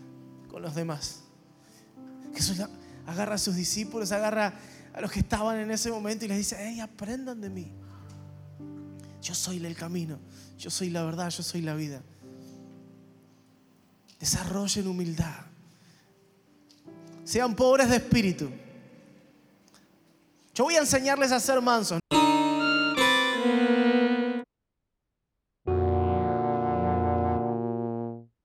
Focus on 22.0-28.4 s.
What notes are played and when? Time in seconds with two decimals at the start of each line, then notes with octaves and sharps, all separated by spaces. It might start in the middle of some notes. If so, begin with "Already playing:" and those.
22.11 D3 D#4
22.61 F6
22.97 C4 B4 D6 A6
23.36 A#3 B3
25.67 F2 A#2 D3 F#4